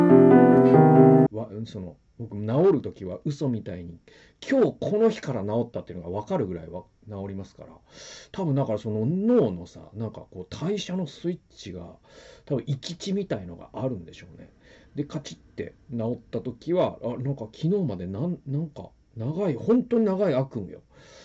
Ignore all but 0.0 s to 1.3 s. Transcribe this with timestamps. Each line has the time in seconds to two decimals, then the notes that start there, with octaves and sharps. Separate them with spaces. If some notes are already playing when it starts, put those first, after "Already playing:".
Already playing: F3 D4
0.09 C3
0.31 B3
0.52 C3
0.74 D#3
0.95 C3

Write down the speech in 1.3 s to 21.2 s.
わその僕治る時は嘘みたいに。今日この日から治ったっていうのが分かるぐらいは治りますから。多分だからその脳のさなんかこう代謝のスイッチが多分行き地みたいのがあるんでしょうね。でカチッて治った時はあなんか昨日までなんなんか長い本当に長い悪夢よ。